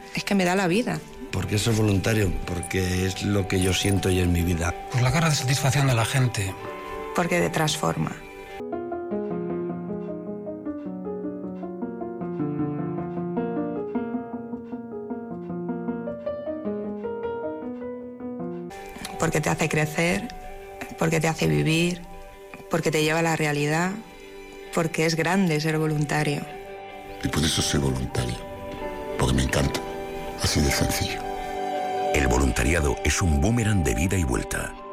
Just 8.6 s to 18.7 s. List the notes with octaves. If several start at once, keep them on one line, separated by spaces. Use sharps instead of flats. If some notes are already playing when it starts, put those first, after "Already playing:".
Already playing: B3 G#4
F4
F4
G#3
F3
F3
F3
G#3
D#4
G#3
D#4
D4
F#3
G#4
D4
F#3
F4
A#3
F4
F3
D3
D3
F3
F3
F3
A#3
D4
G#4
A#3
A#3
A#3
A#3
A#3
G#4
A#3
F3
F3
A#3
A#3
D5
D5
D#4
G#3
G#3
A#4
A#4
D#4
B3
B4
B4
B3
F3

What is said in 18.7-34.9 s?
porque te hace crecer, porque te hace vivir, porque te lleva a la realidad, porque es grande ser voluntario. Y por eso soy voluntario, porque me encanta, así de sencillo. El voluntariado es un boomerang de vida y vuelta.